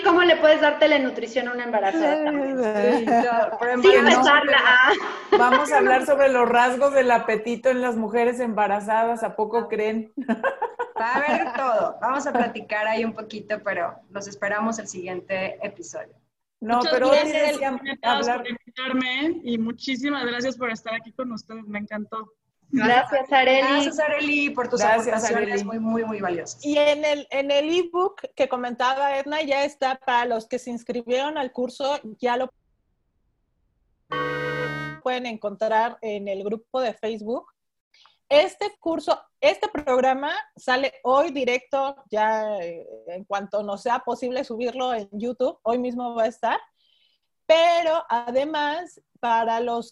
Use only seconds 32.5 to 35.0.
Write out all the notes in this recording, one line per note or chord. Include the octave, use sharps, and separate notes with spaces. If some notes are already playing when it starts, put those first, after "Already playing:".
D2 D3 D#4 B4 C#6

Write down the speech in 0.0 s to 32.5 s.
cómo le puedes dar telenutrición a una embarazada. Sí, ah. Vamos a hablar sobre los rasgos del apetito en las mujeres embarazadas. ¿A poco creen? Va a haber todo. Vamos a platicar ahí un poquito, pero los esperamos el siguiente episodio. No, pero gracias hablar... por invitarme y muchísimas gracias por estar aquí con ustedes, me encantó. Gracias, Areli. Gracias, Areli, por tus aportaciones muy, muy, muy valiosas. Y en el en el ebook que comentaba Edna, ya está para los que se inscribieron al curso, ya lo